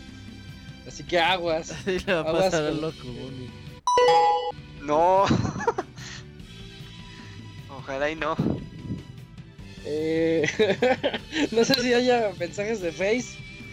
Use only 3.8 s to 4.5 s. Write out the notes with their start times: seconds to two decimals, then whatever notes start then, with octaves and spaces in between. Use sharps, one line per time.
3.87 B5
3.98 B4
4.08 G#5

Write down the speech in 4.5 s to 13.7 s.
No. Ojalá y no. Eh, no sé si haya mensajes de Face.